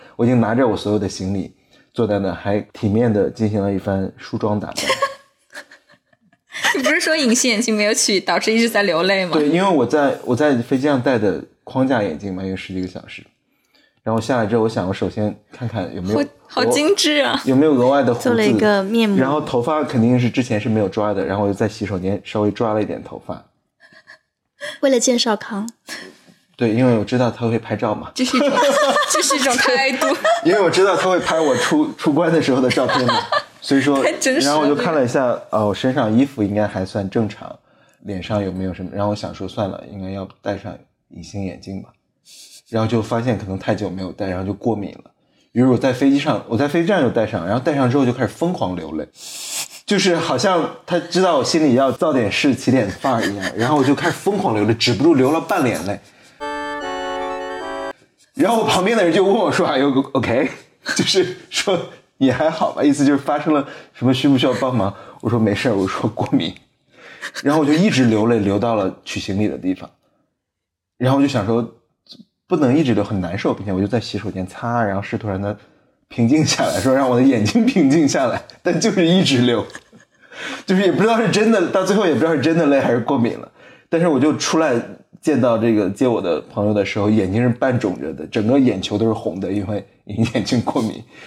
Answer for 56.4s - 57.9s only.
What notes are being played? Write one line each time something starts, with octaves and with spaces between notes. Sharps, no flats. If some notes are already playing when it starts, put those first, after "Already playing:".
Already playing: D4 A4 G6
C#4 F#4 A4 F#6
D6
E6
F#6
G6
C#4 E4 G4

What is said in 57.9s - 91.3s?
然后我旁边的人就问我说：“哎呦，OK？” 就是说你还好吧？意思就是发生了什么，需不需要帮忙？我说没事，我说过敏。然后我就一直流泪，流到了取行李的地方。然后我就想说，不能一直流，很难受，并且我就在洗手间擦，然后试图让它平静下来，说让我的眼睛平静下来，但就是一直流，就是也不知道是真的，到最后也不知道是真的累还是过敏了。但是我就出来见到这个接我的朋友的时候，眼睛是半肿着的，整个眼球都是红的，因为眼睛过敏。